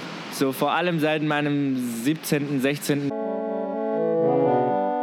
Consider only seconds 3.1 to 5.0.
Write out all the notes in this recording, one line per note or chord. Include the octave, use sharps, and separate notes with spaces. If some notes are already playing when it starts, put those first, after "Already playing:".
Already playing: A3 C#4
G3
G3
A3
E3
C#3 A3
B3
C#4
B2 B3 D4
G3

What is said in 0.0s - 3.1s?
so vor allem seit meinem 17., 16.